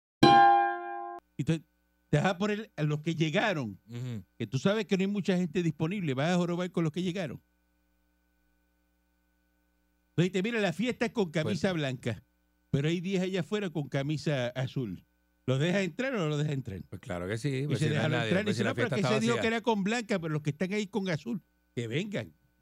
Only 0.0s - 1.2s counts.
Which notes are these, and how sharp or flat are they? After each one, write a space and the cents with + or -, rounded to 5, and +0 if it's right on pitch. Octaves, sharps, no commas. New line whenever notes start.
F4 +0 G5 +40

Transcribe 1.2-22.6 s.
Y tú te vas a poner a los que llegaron, que tú sabes que no hay mucha gente disponible, vas a jorobar con los que llegaron. Entonces, te mira, la fiesta es con camisa blanca, pero hay 10 allá afuera con camisa azul. ¿Los dejas entrar o no los dejas entrar? Pues claro que sí. Y Pues se si no nadie, entrar. pues y si no, pero que se dijo que era con blanca, pero los que están ahí con azul, que vengan,